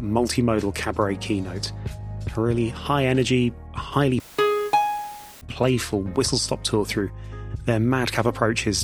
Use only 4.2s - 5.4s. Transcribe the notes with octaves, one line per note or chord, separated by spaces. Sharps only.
G#4
G#5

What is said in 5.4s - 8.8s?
playful whistle stop tour through their madcap approaches